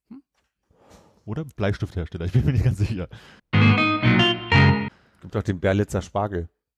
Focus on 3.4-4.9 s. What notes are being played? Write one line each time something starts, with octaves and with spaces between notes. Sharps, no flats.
G#2 D#3 G#3 B3
A#3
B3
D#4
B1 A#2 F#3 D#4
F4
F#2 C#3 G#3 A#4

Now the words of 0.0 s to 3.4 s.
Oder Bleistifthersteller, ich bin mir nicht ganz sicher.